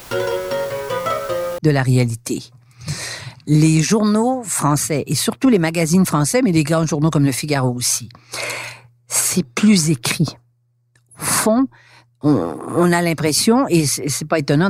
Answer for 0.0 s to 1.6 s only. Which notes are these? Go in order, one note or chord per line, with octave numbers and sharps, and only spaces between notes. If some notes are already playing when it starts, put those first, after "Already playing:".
F#3 A#4
B4
A#4
F#3
C#3 A#4
C#3
F3 B4
E5
C#3 D#5
F3 D#5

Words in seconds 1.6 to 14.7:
de la réalité. Les journaux français et surtout les magazines français, mais les grands journaux comme le Figaro aussi, c'est plus écrit. Au fond, on, a l'impression, et c'est pas étonnant